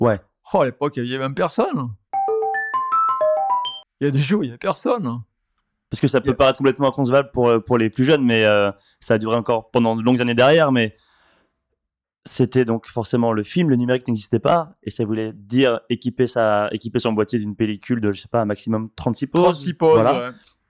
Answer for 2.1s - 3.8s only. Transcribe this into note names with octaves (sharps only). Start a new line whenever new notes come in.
G5
A4
G5
A6
C6
E6
C6
D#5
G5
B5
G7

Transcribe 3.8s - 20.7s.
Il y a des jours, il y avait personne. Parce que ça peut paraître complètement inconcevable pour, euh, pour les plus jeunes, mais euh, ça a duré encore pendant de longues années derrière. Mais c'était donc forcément le film, le numérique n'existait pas, et ça voulait dire équiper, sa, équiper son boîtier d'une pellicule de, je sais pas, un maximum 36 poses. 36 poses. Voilà. ouais.